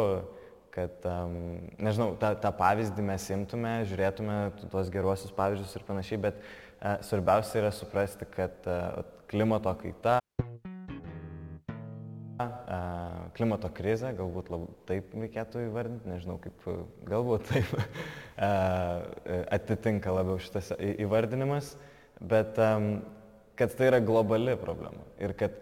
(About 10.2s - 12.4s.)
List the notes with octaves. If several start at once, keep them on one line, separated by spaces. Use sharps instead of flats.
A#2
F#3
A#1 D#3 C#4
E2 G2 D#3
A2 D#3